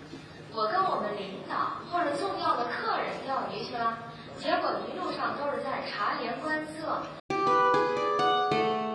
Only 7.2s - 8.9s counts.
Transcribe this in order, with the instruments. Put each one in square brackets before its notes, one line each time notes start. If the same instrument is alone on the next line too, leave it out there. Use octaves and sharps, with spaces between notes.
[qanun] G4
B4
G#4
D5
F#5
A3